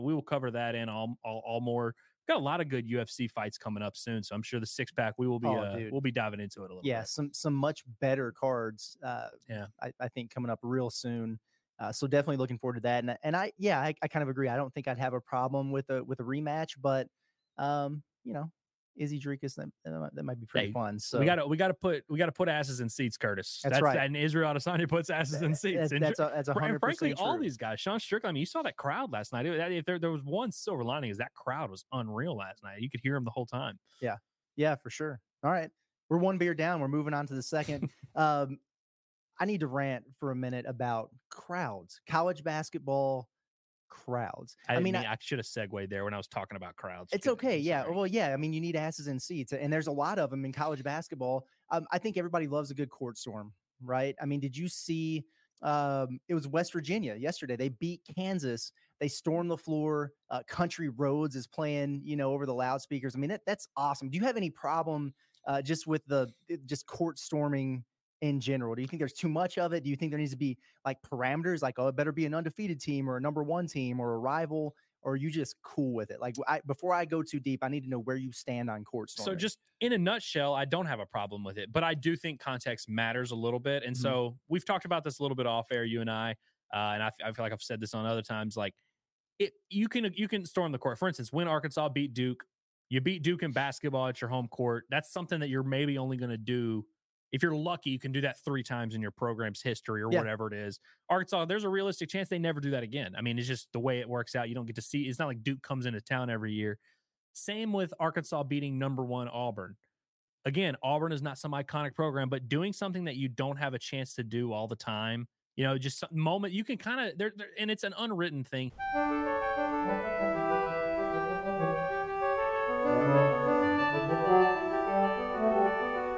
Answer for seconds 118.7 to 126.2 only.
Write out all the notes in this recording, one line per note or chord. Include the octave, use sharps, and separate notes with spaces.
G5
D4
A4
C#5
G5
D4
A4
F#3
G3 B4
A3 E5
G3 E4
E3 G4
F#3 B4
E3 E5
E4
G3 G4
E3 G5
F#3 G4
G3 G4
E3 C#5
G5
G4
G4
C#5
A4
C#5
B3
B2 D4
C#3 A4
C#5
B3
D4
G2 D5
C#3 A5
D3 E4
E3 G4
F#3 D5
A5
E4
G4
G3 A4
D5
B3
A3 F#4
G3 A4
D5
B3
F#4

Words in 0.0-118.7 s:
We will cover that and all all, all more. Got a lot of good UFC fights coming up soon, so I'm sure the six pack we will be Oh, uh, we'll be diving into it a little. yeah, bit. some some much better cards. Uh, Yeah. I, I think coming up real soon. Uh, so definitely looking forward to that. And and I yeah, I, I kind of agree. I don't think I'd have a problem with a with a rematch, but um, you know, Izzy Dricus that, that might- be pretty Hey, fun. So we got to we got to put we got to put asses in seats, Curtis. That's right. And Israel Adesanya puts asses in seats. That's And that's a, that's a hundred and frankly, percent all these guys, Sean Strickland. I mean, you saw that crowd last night. It- If there, there was one silver lining, is that crowd was unreal last night. You could hear him the whole time. Yeah, yeah, for sure. All right. We're one beer down. We're moving on to the second. um, I need to rant for a minute about crowds, college basketball crowds. I, I mean, I- I, should have segued there when I was talking about crowds. It's okay. Yeah. Well, yeah. I mean, you need asses in seats, and there's a lot of them in college basketball. Um, I think everybody loves a good court storm, right? I mean, did you see? Um, it was West Virginia yesterday. They beat Kansas. They stormed the floor. Uh, Country Roads is playing, you know, over the loudspeakers. I mean, that, that's awesome. Do you have any problem uh, just with the just court storming in general? Do you think there's too much of it? Do you think there needs to be like parameters, like oh, it better be an undefeated team or a number one team or a rival? Or are you just cool with it? Like, I, before I go too deep, I need to know where you stand on court storming. So, just in a nutshell, I don't have a problem with it, but I do think context matters a little bit. And Mhm. so, we've talked about this a little bit off air, you and I, uh, and I feel like I've said this on other times. Like, it you can you can storm the court. For instance, when Arkansas beat Duke, you beat Duke in basketball at your home court. That's something that you're maybe only going to do. If you're lucky, you can do that three times in your program's history or Yeah. whatever it is. Arkansas, there's a realistic chance they never do that again. I mean, it's just the way it works out. You don't get to see. It's not like Duke comes into town every year. Same with Arkansas beating number one Auburn. Again, Auburn is not some iconic program, but doing something that you don't have a chance to do all the time. You know, just some moment you can kind of there, and it's an unwritten thing